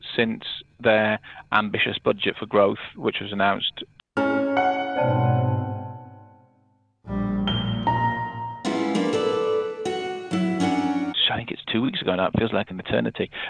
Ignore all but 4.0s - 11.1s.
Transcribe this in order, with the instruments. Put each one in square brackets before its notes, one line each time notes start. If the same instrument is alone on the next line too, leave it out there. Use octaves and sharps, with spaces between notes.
[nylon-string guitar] C#4 [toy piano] E4 G#4 A#5 [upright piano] F6
[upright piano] F#5
[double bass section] G#2 B2 C4 [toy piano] C5 D5 A5
[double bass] A#1 G3
[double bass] A#2 [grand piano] G7
[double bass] A#2 [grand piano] A#5
[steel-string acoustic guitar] G3 G#3 B3 C#4 E4 F4
A#3 D4 B4
A4 B4 D5
F#4 F#5
F#3 E4
C#4 D4 C#5 F#5 A#5